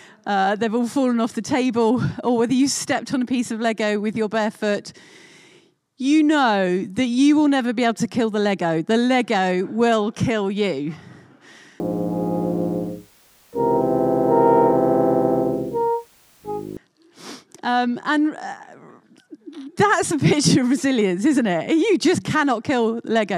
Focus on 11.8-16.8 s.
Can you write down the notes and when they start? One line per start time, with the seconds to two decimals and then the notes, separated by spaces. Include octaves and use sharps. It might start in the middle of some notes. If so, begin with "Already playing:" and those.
Already playing: A#1 G#2 F3
12.10 G#4
13.56 C#2 C3 E3 A#4
14.29 A#4
15.73 A#4
16.45 G#1 G#4